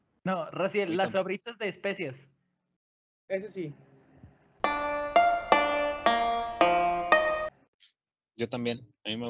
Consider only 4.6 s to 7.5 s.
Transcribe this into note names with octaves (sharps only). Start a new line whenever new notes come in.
D4
F5
D4
A#3
F3
D#5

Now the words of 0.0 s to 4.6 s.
No, Raciel, mí las tampoco. abritas de especias. Ese sí.